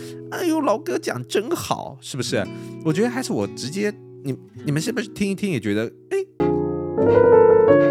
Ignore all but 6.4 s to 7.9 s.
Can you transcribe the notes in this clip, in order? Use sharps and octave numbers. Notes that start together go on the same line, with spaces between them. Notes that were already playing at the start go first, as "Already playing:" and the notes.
Already playing: F2 D3 F3 G#4
G#1 G#2 F3 A4
A#4
B4
A#4
A4
A4
D3 F3 C#5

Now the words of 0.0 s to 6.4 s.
哎呦，老哥讲真好，是不是？我觉得还是我直接你你们是不是听一听也觉得哎？